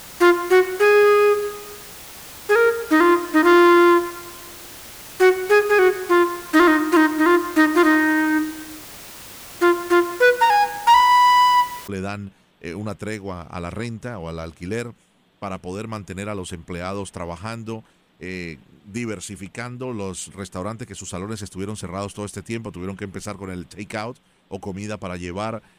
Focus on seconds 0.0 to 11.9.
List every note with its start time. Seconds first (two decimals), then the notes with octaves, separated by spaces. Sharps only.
0.20 F4
0.50 F#4
0.80 G#4
2.49 G#4
2.56 A#4
2.91 D#4
3.00 F4
3.34 D#4
3.44 F4
5.20 F#4
5.50 G#4
5.69 G#4
5.79 F#4
6.09 F4
6.53 D#4
6.60 F4
6.67 D#4
6.92 F4
6.97 D#4
7.18 D#4
7.26 F4
7.56 D#4
7.75 F4
7.84 D#4
9.61 F4
9.90 F4
10.20 B4
10.41 A#5
10.50 G#5
10.87 A#5
10.94 B5